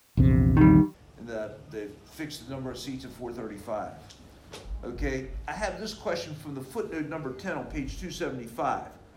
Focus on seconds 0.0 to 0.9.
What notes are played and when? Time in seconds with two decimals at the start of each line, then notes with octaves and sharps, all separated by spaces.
0.17 A#1 E2 C3
0.57 D#3 G3